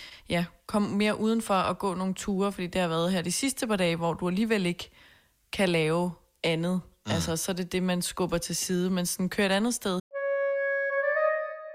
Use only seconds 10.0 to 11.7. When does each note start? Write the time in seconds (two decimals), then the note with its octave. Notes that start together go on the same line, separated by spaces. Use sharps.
10.13 C#5
10.91 C#5
11.03 D5
11.15 D#5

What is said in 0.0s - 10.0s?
ja, komme mere udenfor og gå nogle ture, fordi det har været her de sidste par dage, hvor du alligevel ikke kan lave andet. Mm. Altså, så er det det, man skubber til side, men sådan køre et andet sted